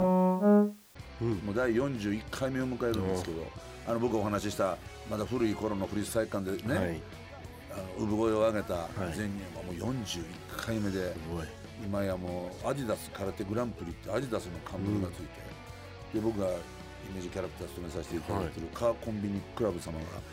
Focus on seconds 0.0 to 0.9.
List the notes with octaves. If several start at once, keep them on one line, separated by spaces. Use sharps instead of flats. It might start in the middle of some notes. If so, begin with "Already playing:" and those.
Already playing: F#3
G#3